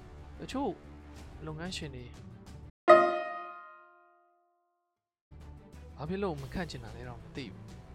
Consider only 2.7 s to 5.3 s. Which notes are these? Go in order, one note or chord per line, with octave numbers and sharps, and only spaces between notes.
F4 D#5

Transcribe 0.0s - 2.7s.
တချို့လုပ်ငန်းရှင်တွေ